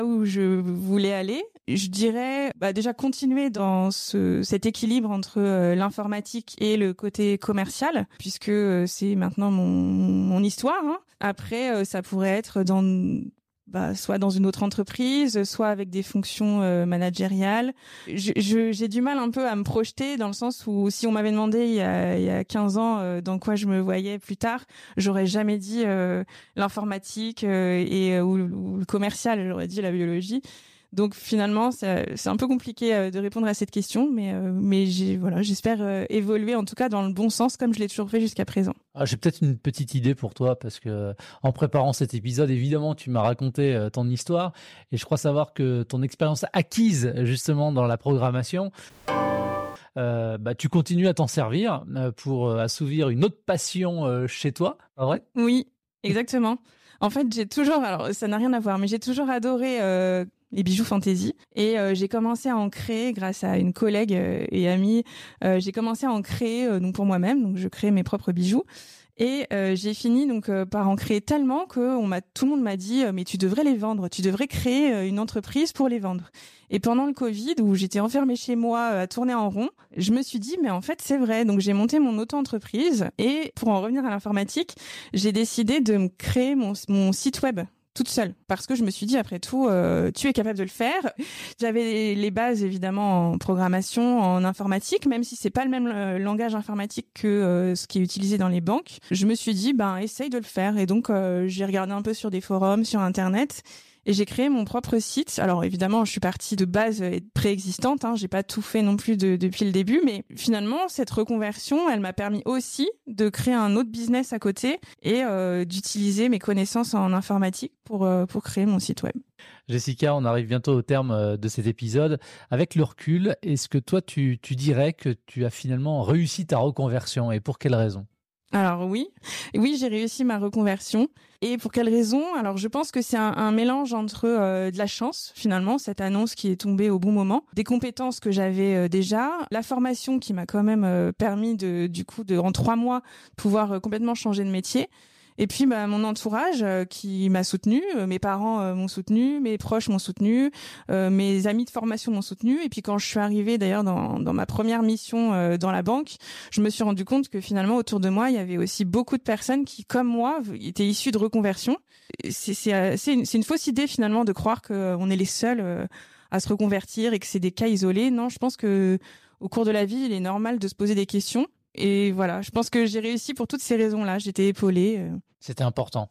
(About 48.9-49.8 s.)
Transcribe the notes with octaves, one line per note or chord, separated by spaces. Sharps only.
G2 B2 D3 D#3 C5 D5 G5 B5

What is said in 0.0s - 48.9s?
où je voulais aller. Je dirais bah, déjà continuer dans ce, cet équilibre entre l'informatique et le côté commercial, puisque c'est maintenant mon, mon histoire. Hein. Après, ça pourrait être dans bah, soit dans une autre entreprise, soit avec des fonctions euh, managériales. J'ai du mal un peu à me projeter dans le sens où si on m'avait demandé il y, a, il y a 15 ans euh, dans quoi je me voyais plus tard, j'aurais jamais dit euh, l'informatique et ou, ou, le commercial, j'aurais dit la biologie. Donc finalement, c'est un peu compliqué euh, de répondre à cette question, mais euh, mais j'ai voilà, j'espère euh, évoluer en tout cas dans le bon sens comme je l'ai toujours fait jusqu'à présent. Ah, j'ai peut-être une petite idée pour toi parce que en préparant cet épisode, évidemment, tu m'as raconté ton histoire et je crois savoir que ton expérience acquise justement dans la programmation,